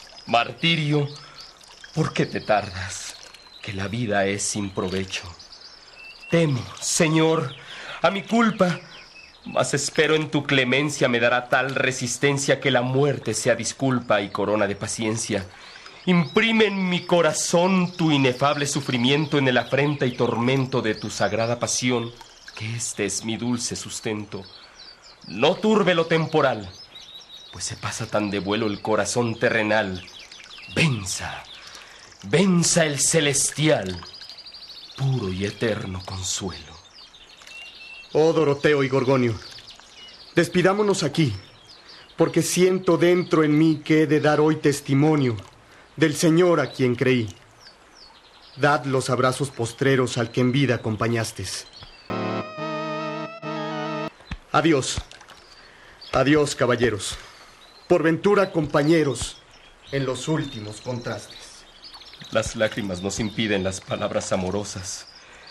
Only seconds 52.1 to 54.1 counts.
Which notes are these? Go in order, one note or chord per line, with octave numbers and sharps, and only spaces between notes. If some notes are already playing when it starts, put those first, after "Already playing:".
Already playing: A2 F#3 C4 E4 D#5
D#3 A3 D#4
E5
D#3 A3 D#4 E5
G#5
F#5
E5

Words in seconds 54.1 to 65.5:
Adiós. Adiós, caballeros. Por ventura, compañeros, en los últimos contrastes. Las lágrimas nos impiden las palabras amorosas,